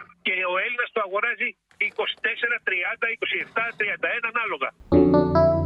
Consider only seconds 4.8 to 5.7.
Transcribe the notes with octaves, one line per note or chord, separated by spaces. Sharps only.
F2 D3 F#3 C#4
D4
E4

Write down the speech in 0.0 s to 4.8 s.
και ο Έλληνας το αγοράζει 24, 30, 27, 31 ανάλογα.